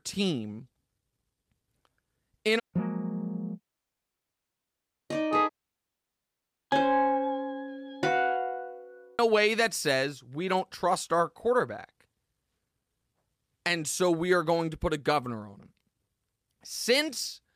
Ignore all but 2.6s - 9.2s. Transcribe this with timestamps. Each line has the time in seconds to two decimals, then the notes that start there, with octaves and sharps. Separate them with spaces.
2.75 F3 F#3 G#3 A#3
5.10 D#4 D5 D#5
5.33 G#4 A4 B4
6.72 C#4 C5 G#5
8.03 F#4 B4 F5